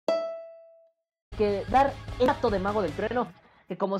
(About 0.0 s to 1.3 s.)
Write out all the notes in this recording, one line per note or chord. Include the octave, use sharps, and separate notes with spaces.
E5